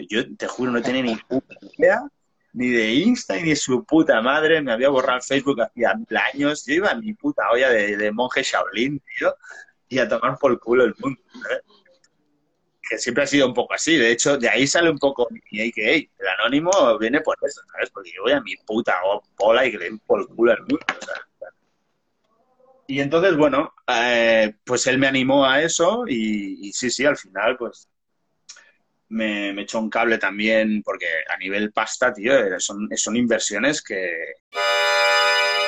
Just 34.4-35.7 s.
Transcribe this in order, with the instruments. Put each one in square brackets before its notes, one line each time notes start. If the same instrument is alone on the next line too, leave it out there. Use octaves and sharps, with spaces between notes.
[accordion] G#4 B4 F5 [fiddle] D5 D#6